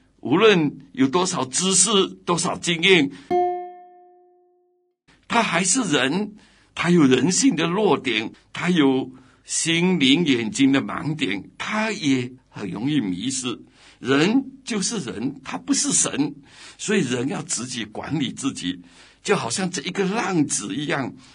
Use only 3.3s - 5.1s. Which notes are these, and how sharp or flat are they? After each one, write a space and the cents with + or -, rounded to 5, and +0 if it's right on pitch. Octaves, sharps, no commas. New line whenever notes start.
F4 +40